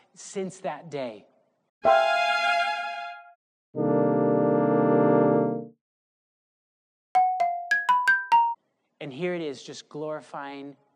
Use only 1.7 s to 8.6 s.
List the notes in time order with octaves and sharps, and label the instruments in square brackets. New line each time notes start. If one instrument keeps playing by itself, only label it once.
[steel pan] E5 G5 C6 [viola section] F5 G#5
[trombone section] C3 D#3 G3 A#3 D4 A4
[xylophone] F#5
F5
G#6
B5
G6
A#5